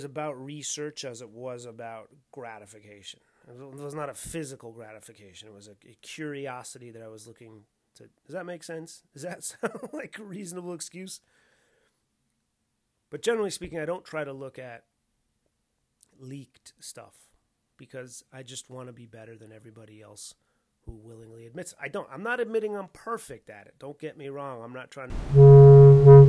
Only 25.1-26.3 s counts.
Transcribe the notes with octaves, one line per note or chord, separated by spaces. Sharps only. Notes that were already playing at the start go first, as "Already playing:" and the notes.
C#3
C#3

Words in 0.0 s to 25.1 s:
about research as it was about gratification. It was not a physical gratification. It was a, a curiosity that I was looking to. Does that make sense? Does that sound like a reasonable excuse? But generally speaking, I don't try to look at leaked stuff because I just want to be better than everybody else who willingly admits. I don't. I'm not admitting I'm perfect at it. Don't get me wrong. I'm not trying